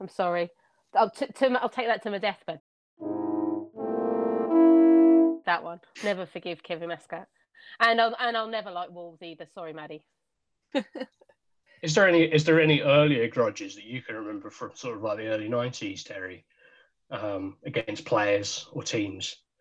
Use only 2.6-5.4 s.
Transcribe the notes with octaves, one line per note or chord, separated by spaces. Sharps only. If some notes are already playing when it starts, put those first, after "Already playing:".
G#2 C3 D#4 E4
C2 A#2 A3 A#3 C4
A#3 C#4 E4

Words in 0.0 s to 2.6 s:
I'm sorry. I'll, t- to, I'll take that to my deathbed.